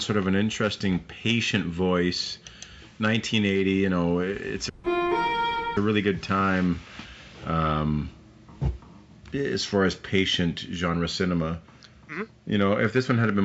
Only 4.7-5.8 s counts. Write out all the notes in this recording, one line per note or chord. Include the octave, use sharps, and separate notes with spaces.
F4
A#4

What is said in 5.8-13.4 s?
a really good time um, as far as patient genre cinema. Mhm. You know, if this one had been